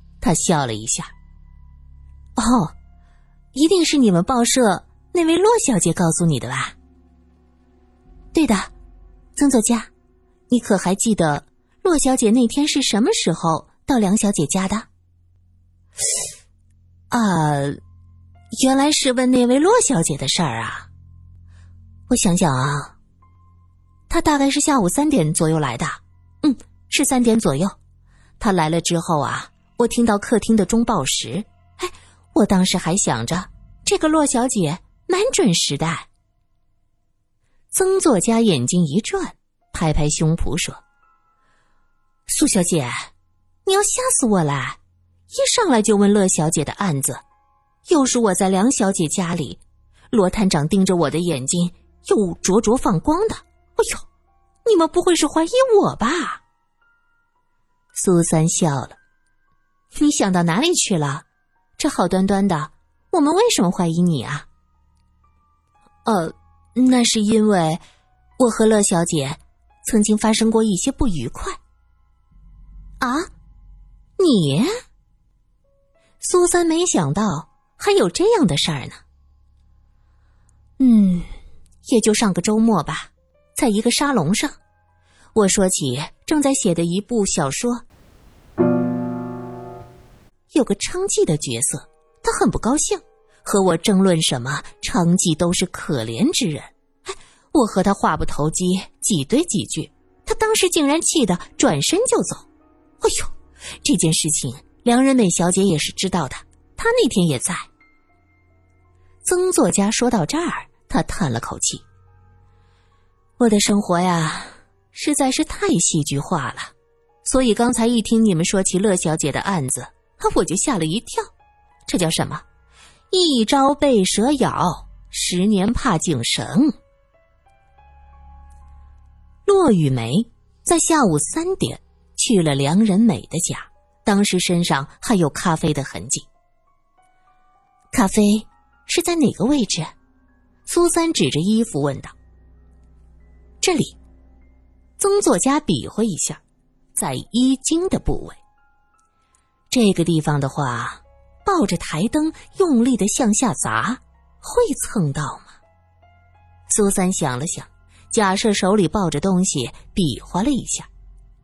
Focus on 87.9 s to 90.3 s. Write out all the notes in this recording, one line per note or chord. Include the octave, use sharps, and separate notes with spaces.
B2 F3 F4 D5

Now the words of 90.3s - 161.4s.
有个娼妓的角色，他很不高兴，和我争论什么娼妓都是可怜之人。我和他话不投机，挤兑几句，他当时竟然气得转身就走。哎呦，这件事情梁仁美小姐也是知道的，她那天也在。曾作家说到这儿，他叹了口气：“我的生活呀，实在是太戏剧化了，所以刚才一听你们说起乐小姐的案子，我就吓了一跳。这叫什么？一朝被蛇咬，十年怕井绳。”骆雨梅在下午三点去了梁仁美的家，当时身上还有咖啡的痕迹。咖啡是在哪个位置？苏三指着衣服问道。这里，曾作家比划一下，在衣襟的部位。这个地方的话，抱着台灯用力的向下砸，会蹭到吗？苏三想了想。假设手里抱着东西，比划了一下。